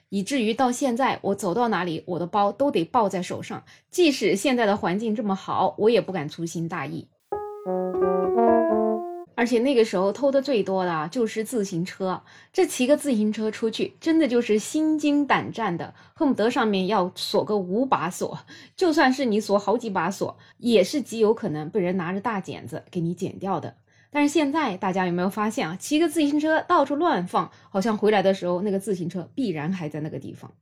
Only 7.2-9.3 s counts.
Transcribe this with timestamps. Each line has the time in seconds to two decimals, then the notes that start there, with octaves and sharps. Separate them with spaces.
7.32 G#4
7.66 F#3
7.94 F#4
8.01 F#3 G4
8.24 F#4
8.35 A#3
8.47 E4
8.70 A3 F4